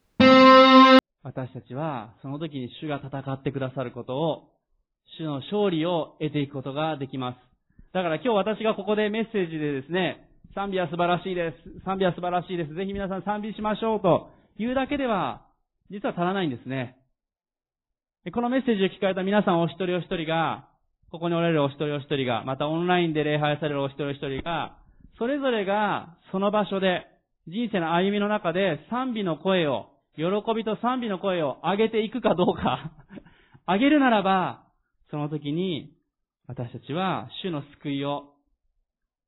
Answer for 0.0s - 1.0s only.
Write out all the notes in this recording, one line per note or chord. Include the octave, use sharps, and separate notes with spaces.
C4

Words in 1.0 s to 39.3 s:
私たちはその時に主が戦ってくださることを、主の勝利を得ていくことができます。だから今日私がここでメッセージでですね、賛美は素晴らしいです。賛美は素晴らしいです。ぜひ皆さん賛美しましょうというだけでは、実は足らないんですね。このメッセージを聞かれた皆さんお一人お一人が、ここにおられるお一人お一人が、またオンラインで礼拝されるお一人お一人が、それぞれがその場所で、人生の歩みの中で賛美の声を喜びと賛美の声を上げていくかどうか上げるならば、その時に、私たちは主の救いを、